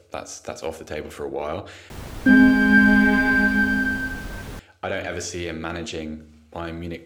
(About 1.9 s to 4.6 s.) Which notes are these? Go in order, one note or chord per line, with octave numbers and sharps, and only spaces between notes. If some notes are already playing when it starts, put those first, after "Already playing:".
G#3 C4 G6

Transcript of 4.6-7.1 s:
I don't ever see him managing Bayern Munich.